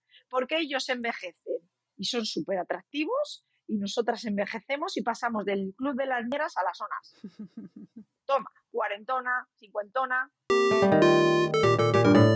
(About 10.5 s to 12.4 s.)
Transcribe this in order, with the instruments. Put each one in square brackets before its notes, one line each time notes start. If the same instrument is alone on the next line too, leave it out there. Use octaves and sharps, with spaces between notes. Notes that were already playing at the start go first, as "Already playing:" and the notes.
Already playing: [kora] A#3 C4 [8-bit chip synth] G4
[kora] A3
G3
D#3
[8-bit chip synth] F4
A4
[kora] A#2 [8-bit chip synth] G4
[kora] A#2 [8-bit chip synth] A4
[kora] A#2 [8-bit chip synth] G4
[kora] G2 [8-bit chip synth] A#4
[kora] A2 [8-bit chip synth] D5